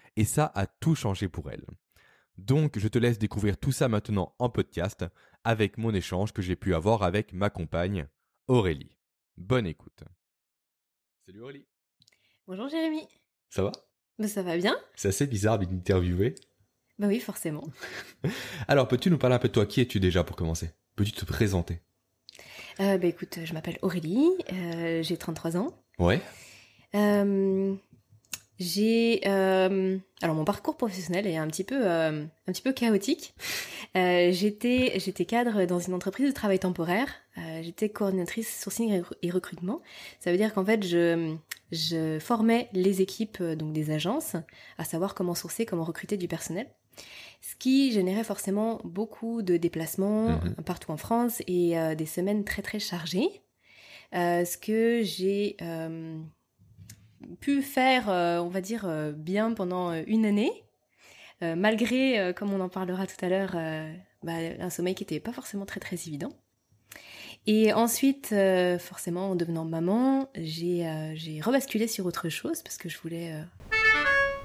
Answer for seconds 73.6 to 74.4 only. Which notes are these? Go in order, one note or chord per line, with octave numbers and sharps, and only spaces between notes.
A4
A4
D4
C#5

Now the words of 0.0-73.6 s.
et ça a tout changé pour elle. Donc je te laisse découvrir tout ça maintenant en podcast avec mon échange que j'ai pu avoir avec ma compagne Aurélie. Bonne écoute. Salut Aurélie. Bonjour Jérémy. Ça va? Bah, Ça va bien. C'est assez bizarre d'interviewer. Bah oui, forcément. Alors peux-tu nous parler un peu de toi? Qui es-tu déjà pour commencer? Peux-tu te présenter? Euh, Bah écoute, je m'appelle Aurélie, euh, j'ai 33 ans. Ouais. Euh, j'ai euh, alors mon parcours professionnel est un petit peu euh, un petit peu chaotique. Euh, j'étais j'étais cadre dans une entreprise de travail temporaire. Euh, j'étais coordinatrice sourcing et recrutement. Ça veut dire qu'en fait je je formais les équipes euh, donc des agences à savoir comment sourcer, comment recruter du personnel. Ce qui générait forcément beaucoup de déplacements mhm. partout en France et euh, des semaines très très chargées. ce que j'ai pu faire, euh, on va dire, euh, bien pendant euh, une année, malgré, comme on en parlera tout à l'heure, bah, un sommeil qui était pas forcément très très évident. Et ensuite, forcément, en devenant maman, j'ai j'ai rebasculé sur autre chose parce que je voulais